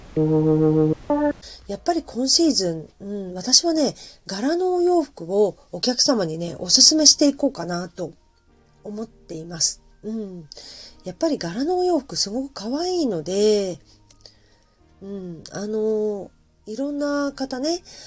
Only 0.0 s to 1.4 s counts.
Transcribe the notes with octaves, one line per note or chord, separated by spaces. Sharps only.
D#3
D4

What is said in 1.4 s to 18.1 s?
やっぱり今シーズン、うん、私はね、柄のお洋服をお客様にね、おすすめしていこうかなと思っています。うん。やっぱり柄のお洋服すごく可愛いので、うん、あの、いろんな方ね、